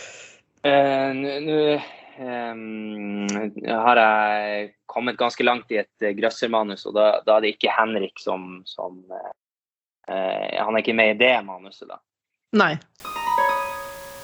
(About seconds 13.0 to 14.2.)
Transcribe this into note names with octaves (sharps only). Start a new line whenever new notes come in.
D#6
A#5
B5
C#5
D#6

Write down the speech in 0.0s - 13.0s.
Uh, Nå um, har jeg kommet ganske langt i et grøssermanus, og da, da, er det ikke Henrik som, som uh, Han er ikke med i det manuset, da. Nei.